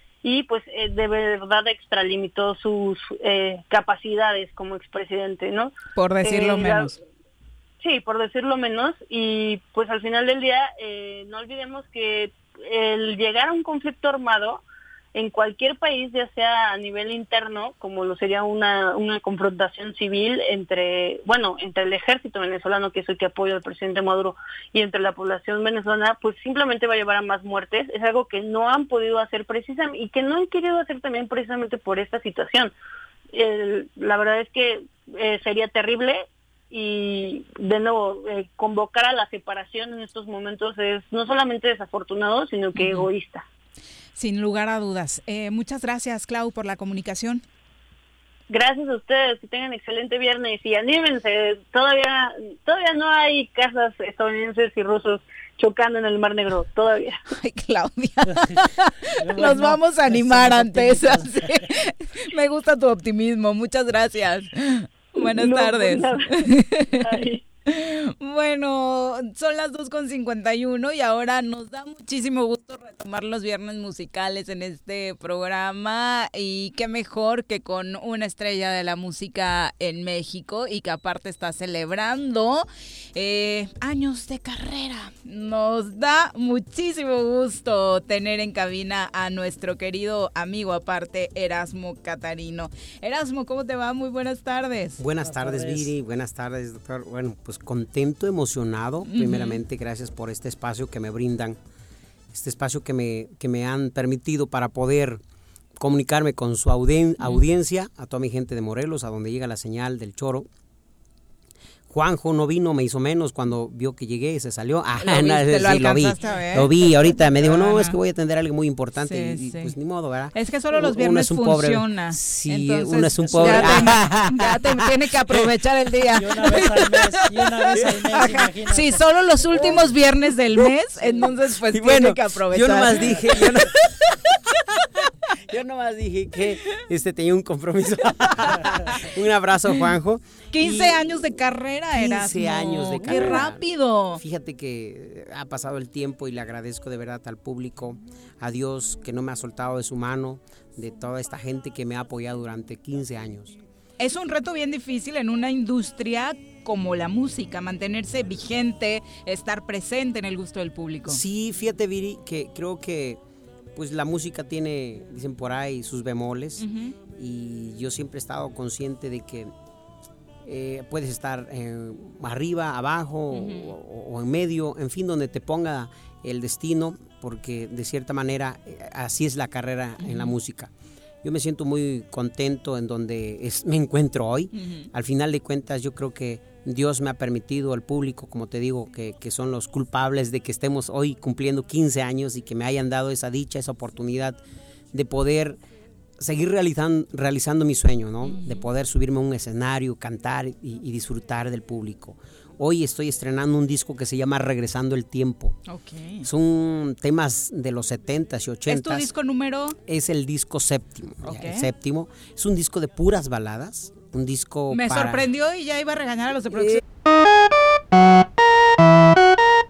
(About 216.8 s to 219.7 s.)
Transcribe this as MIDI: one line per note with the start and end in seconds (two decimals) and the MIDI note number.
217.06 217.24 63
217.25 217.47 68
217.51 217.77 74
217.92 218.22 54
218.38 218.74 70
218.78 219.13 52
219.16 219.34 66
219.38 219.61 70